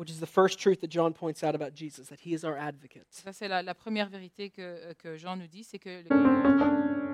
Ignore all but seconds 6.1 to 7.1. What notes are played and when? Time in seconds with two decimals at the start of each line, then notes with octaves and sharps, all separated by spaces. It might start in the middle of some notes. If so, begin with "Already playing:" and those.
Already playing: C#4 D4
6.25 C4
6.45 C#4
6.61 D4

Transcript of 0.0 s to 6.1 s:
which is the first truth that John points out about Jesus, that he is our advocate. Ça, c'est la, la première vérité que, euh, que Jean nous dit, c'est que le